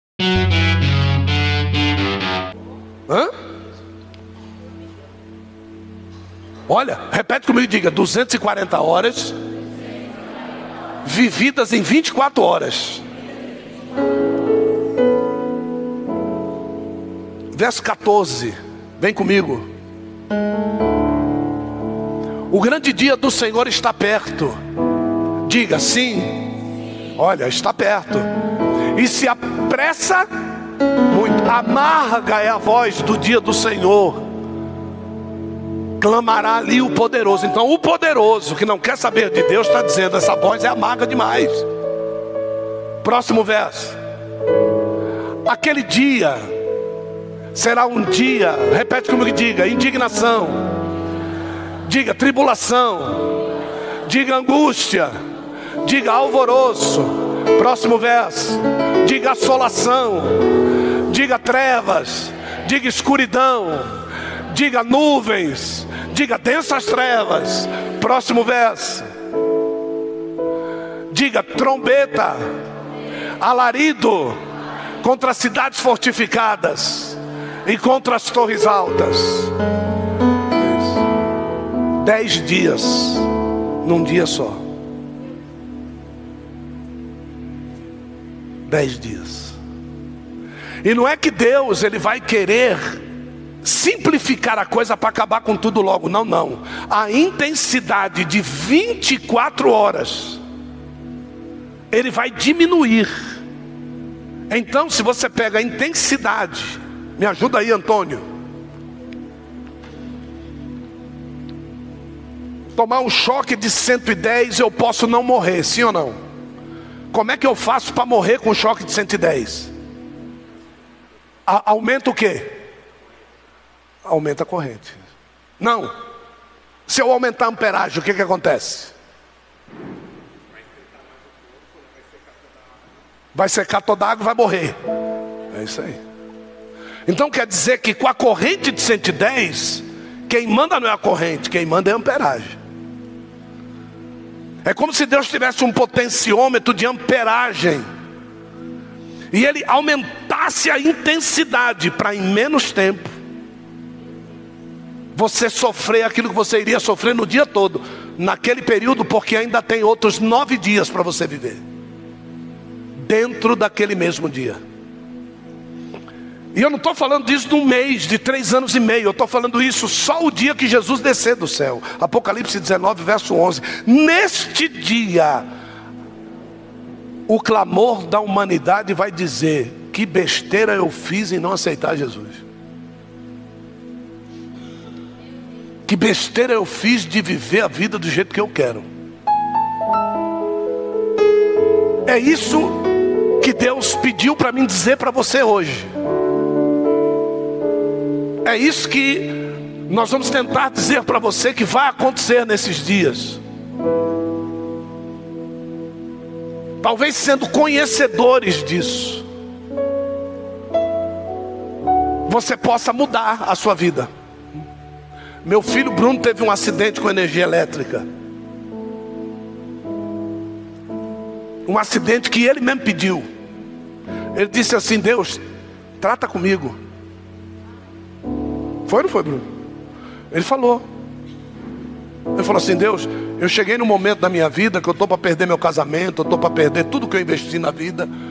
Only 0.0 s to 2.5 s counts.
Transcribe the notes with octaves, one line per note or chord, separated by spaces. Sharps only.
F#3
F#2
E3
C#3
D3
D3
G2
F#2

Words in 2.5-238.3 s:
Hã? Olha, repete comigo e diga: 240 horas vividas em 24 horas. Verso 14, vem comigo. O grande dia do Senhor está perto. Diga sim. Olha, está perto. E se apressa muito. Amarga é a voz do dia do Senhor. Clamará ali o poderoso. Então, o poderoso que não quer saber de Deus está dizendo: essa voz é amarga demais. Próximo verso. Aquele dia será um dia, repete comigo e diga: indignação diga tribulação, diga angústia, diga alvoroço. Próximo verso, diga assolação, diga trevas, diga escuridão, diga nuvens, diga densas trevas. Próximo verso, diga trombeta, alarido contra as cidades fortificadas e contra as torres altas. Dez dias num dia só. Dez dias. E não é que Deus ele vai querer simplificar a coisa para acabar com tudo logo. Não, não. A intensidade de 24 horas ele vai diminuir. Então, se você pega a intensidade, me ajuda aí, Antônio. tomar um choque de 110, eu posso não morrer, sim ou não? Como é que eu faço para morrer com choque de 110? A, aumenta o que? Aumenta a corrente. Não. Se eu aumentar a amperagem, o que, que acontece? Vai secar toda a água e vai morrer. É isso aí. Então quer dizer que com a corrente de 110, quem manda não é a corrente, quem manda é a amperagem. É como se Deus tivesse um potenciômetro de amperagem. E ele aumentasse a intensidade para em menos tempo você sofrer aquilo que você iria sofrer no dia todo, naquele período, porque ainda tem outros nove dias para você viver, dentro daquele mesmo dia. E eu não estou falando disso de um mês, de três anos e meio. Eu estou falando isso só o dia que Jesus descer do céu. Apocalipse 19, verso 11. Neste dia, o clamor da humanidade vai dizer: que besteira eu fiz em não aceitar Jesus. Que besteira eu fiz de viver a vida do jeito que eu quero. É isso que Deus pediu para mim dizer para você hoje. É isso que nós vamos tentar dizer para você que vai acontecer nesses dias. Talvez sendo conhecedores disso, você possa mudar a sua vida. Meu filho Bruno teve um acidente com energia elétrica. Um acidente que ele mesmo pediu. Ele disse assim: Deus, trata comigo. Foi ou não foi, Bruno? Ele falou. Ele falou assim: Deus, eu cheguei num momento da minha vida que eu estou para perder meu casamento, eu estou para perder tudo que eu investi na vida,